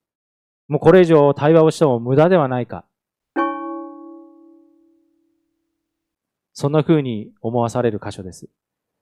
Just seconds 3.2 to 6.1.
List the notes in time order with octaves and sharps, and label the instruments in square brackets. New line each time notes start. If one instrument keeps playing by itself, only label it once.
[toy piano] D4 E4 C#5 G#5 C#6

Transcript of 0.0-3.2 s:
もうこれ以上対話をしても無駄ではないか。